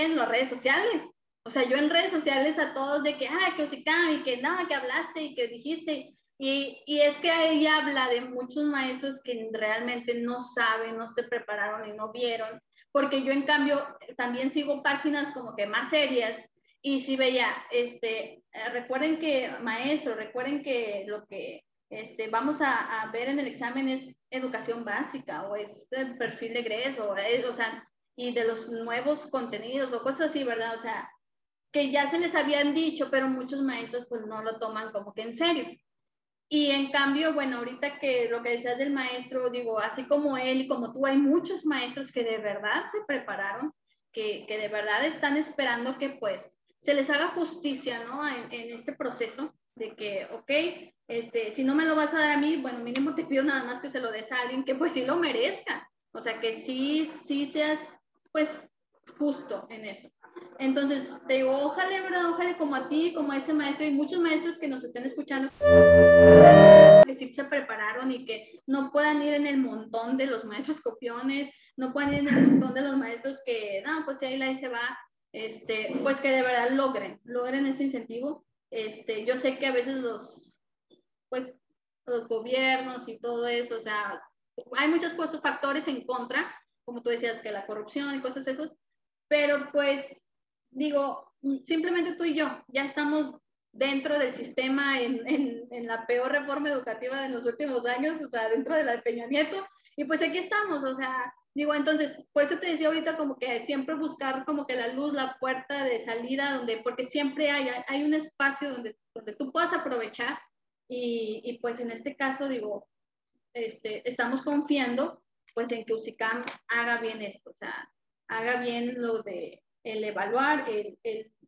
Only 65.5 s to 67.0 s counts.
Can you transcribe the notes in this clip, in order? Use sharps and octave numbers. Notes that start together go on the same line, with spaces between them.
F2 D5
F2
F2
D#3
F5
G3 D#5
D#3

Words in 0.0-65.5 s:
en las redes sociales. O sea, yo en redes sociales a todos de que, ah, que Osicam, y que nada, que hablaste y que dijiste. Y, y es que ahí habla de muchos maestros que realmente no saben, no se prepararon y no vieron. Porque yo, en cambio, también sigo páginas como que más serias y si veía, este, eh, recuerden que, maestro, recuerden que lo que este, vamos a, a, ver en el examen es educación básica o es el perfil de egreso, o sea, y de los nuevos contenidos o cosas así, ¿verdad? O sea, ya se les habían dicho, pero muchos maestros pues no lo toman como que en serio. Y en cambio, bueno, ahorita que lo que decías del maestro, digo, así como él y como tú, hay muchos maestros que de verdad se prepararon, que, que de verdad están esperando que pues se les haga justicia, ¿no? En, este proceso de que, ok, este, si no me lo vas a dar a mí, bueno, mínimo te pido nada más que se lo des a alguien que pues sí lo merezca, o sea, que sí, sí seas, pues, justo en eso. Entonces, te digo, ojalá, ¿verdad? Ojalá como a ti, como a ese maestro, y muchos maestros que nos estén escuchando